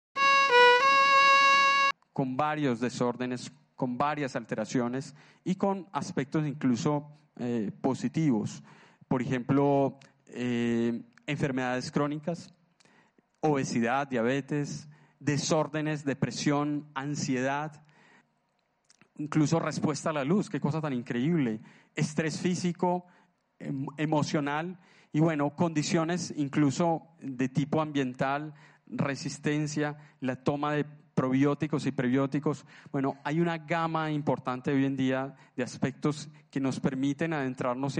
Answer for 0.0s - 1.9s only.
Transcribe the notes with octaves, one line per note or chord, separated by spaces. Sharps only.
C#5
B4
C#5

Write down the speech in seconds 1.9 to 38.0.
con varios desórdenes, con varias alteraciones y con aspectos incluso eh, positivos. Por ejemplo, eh, enfermedades crónicas, obesidad, diabetes, desórdenes, depresión, ansiedad, incluso respuesta a la luz, qué cosa tan increíble, estrés físico, em, emocional y bueno, condiciones incluso de tipo ambiental, resistencia, la toma de probióticos y prebióticos. Bueno, hay una gama importante hoy en día de aspectos que nos permiten adentrarnos y